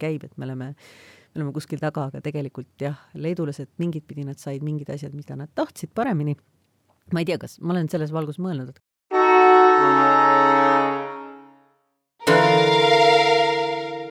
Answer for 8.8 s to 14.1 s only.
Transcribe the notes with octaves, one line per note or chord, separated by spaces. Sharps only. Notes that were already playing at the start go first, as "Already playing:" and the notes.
D#4 F#4 A4 A#5
C#3
D3 E3 F4 A#4 F5